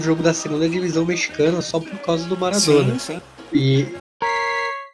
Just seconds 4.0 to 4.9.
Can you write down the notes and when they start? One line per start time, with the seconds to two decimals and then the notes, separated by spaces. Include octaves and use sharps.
4.22 A#4 C#5 B6 C7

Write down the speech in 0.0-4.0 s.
jogo da segunda divisão mexicana só por causa do Maradona. Sim, sim. E,